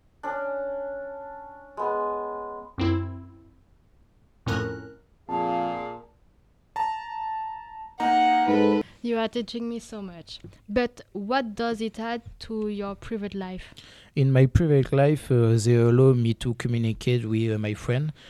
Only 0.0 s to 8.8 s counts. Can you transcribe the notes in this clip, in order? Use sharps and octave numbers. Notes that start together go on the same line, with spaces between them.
C#4 D4
G#3 B3
F#2 C4 E4
F2 A2 C#4 A#4 F#6
F2 A#2 G#4 F5 A5
A5 A#5
A#3 D#4 F#5 A#5
G#2 A4 B4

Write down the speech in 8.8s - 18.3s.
You are teaching me so much. But what does it add to your private life? In my private life, uh, they allow me to communicate with uh, my friend